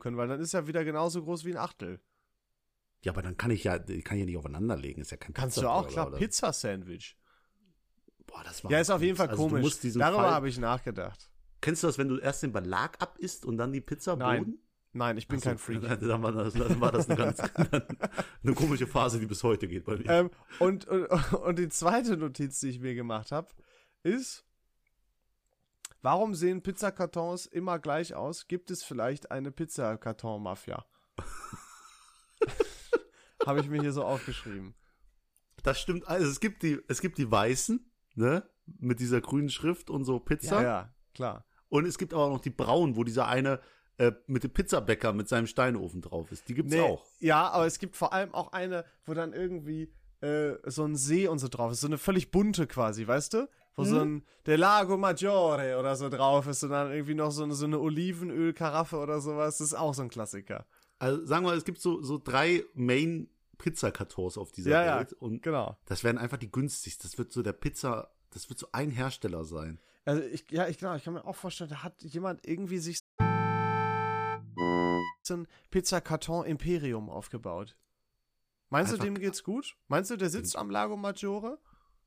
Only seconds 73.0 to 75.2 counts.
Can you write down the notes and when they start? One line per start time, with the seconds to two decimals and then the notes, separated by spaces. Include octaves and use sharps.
73.20 A2 E3 F#3 A4 G5
74.58 F2 B5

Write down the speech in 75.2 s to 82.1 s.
so ein Pizzakarton Imperium aufgebaut. Meinst Einfach- du, dem geht's gut? Meinst du, der sitzt am Lago Maggiore?